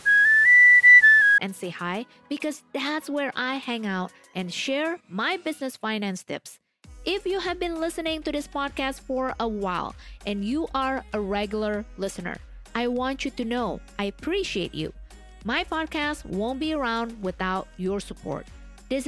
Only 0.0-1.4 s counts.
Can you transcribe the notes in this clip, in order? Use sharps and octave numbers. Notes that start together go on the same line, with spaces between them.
G#6
A6
B6
B6
A6
G#6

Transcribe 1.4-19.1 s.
and say hi because that's where I hang out and share my business finance tips. If you have been listening to this podcast for a while and you are a regular listener, I want you to know I appreciate you. My podcast won't be around without your support. This